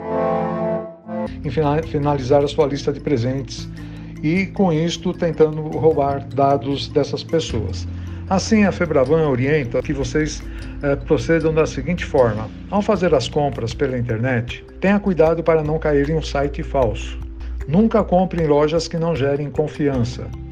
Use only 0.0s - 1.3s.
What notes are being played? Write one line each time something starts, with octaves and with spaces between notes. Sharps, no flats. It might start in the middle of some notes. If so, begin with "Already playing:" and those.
Already playing: F2 E3 A3
C4
A2 F3 A3